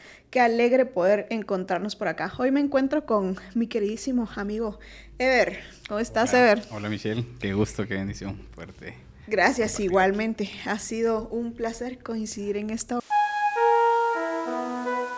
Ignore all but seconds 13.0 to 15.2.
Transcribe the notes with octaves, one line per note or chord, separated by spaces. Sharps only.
G#5
A#4
E4
B3
B4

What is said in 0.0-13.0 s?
Qué alegre poder encontrarnos por acá. Hoy me encuentro con mi queridísimo amigo Ever. ¿Cómo estás, Ever? Hola Michelle, qué gusto, qué bendición, fuerte. Gracias, igualmente. Ha sido un placer coincidir en esta